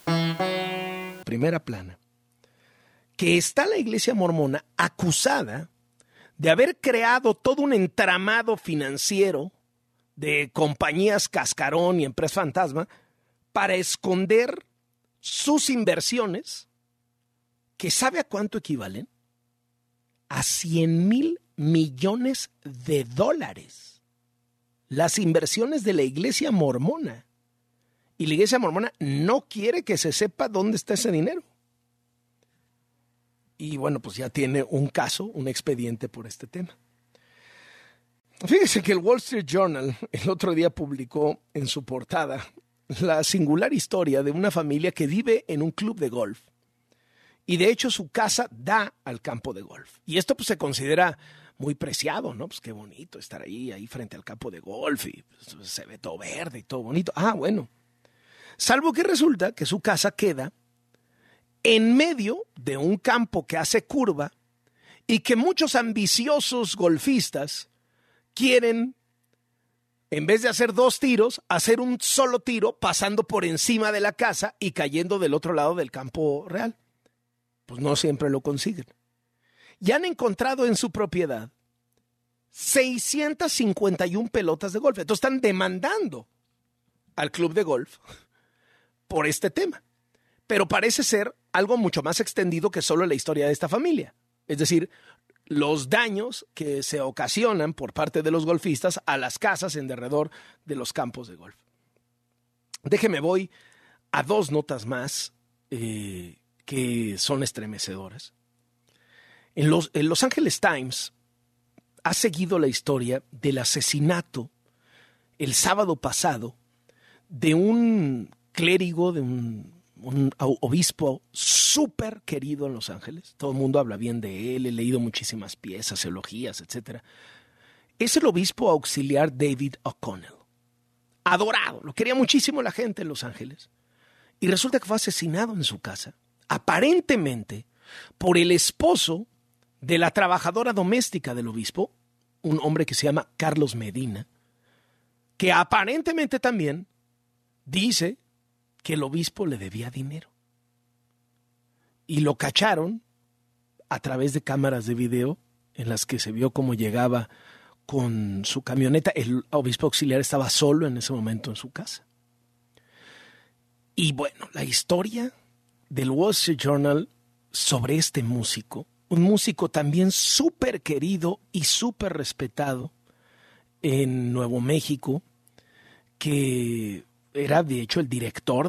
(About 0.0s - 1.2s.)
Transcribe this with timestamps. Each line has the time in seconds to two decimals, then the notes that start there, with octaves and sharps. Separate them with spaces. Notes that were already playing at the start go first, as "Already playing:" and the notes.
0.07 E3
0.40 F#3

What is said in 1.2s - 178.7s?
primera plana que está la iglesia mormona acusada de haber creado todo un entramado financiero de compañías cascarón y empresas fantasma para esconder sus inversiones, que sabe a cuánto equivalen? A 100 mil millones de dólares. Las inversiones de la iglesia mormona. Y la iglesia mormona no quiere que se sepa dónde está ese dinero y bueno, pues ya tiene un caso, un expediente por este tema. Fíjese que el Wall Street Journal el otro día publicó en su portada la singular historia de una familia que vive en un club de golf. Y de hecho su casa da al campo de golf. Y esto pues se considera muy preciado, ¿no? Pues qué bonito estar ahí, ahí frente al campo de golf y pues, se ve todo verde y todo bonito. Ah, bueno. Salvo que resulta que su casa queda en medio de un campo que hace curva y que muchos ambiciosos golfistas quieren, en vez de hacer dos tiros, hacer un solo tiro pasando por encima de la casa y cayendo del otro lado del campo real. Pues no siempre lo consiguen. Y han encontrado en su propiedad 651 pelotas de golf. Entonces están demandando al club de golf por este tema. Pero parece ser algo mucho más extendido que solo la historia de esta familia. Es decir, los daños que se ocasionan por parte de los golfistas a las casas en derredor de los campos de golf. Déjeme voy a dos notas más eh, que son estremecedoras. En los, en los Angeles Times ha seguido la historia del asesinato el sábado pasado de un clérigo, de un un obispo súper querido en Los Ángeles. Todo el mundo habla bien de él, he leído muchísimas piezas, elogías, etc. Es el obispo auxiliar David O'Connell. Adorado, lo quería muchísimo la gente en Los Ángeles. Y resulta que fue asesinado en su casa, aparentemente por el esposo de la trabajadora doméstica del obispo, un hombre que se llama Carlos Medina, que aparentemente también dice que el obispo le debía dinero. Y lo cacharon a través de cámaras de video en las que se vio cómo llegaba con su camioneta. El obispo auxiliar estaba solo en ese momento en su casa. Y bueno, la historia del Wall Street Journal sobre este músico, un músico también súper querido y súper respetado en Nuevo México, que era de hecho el director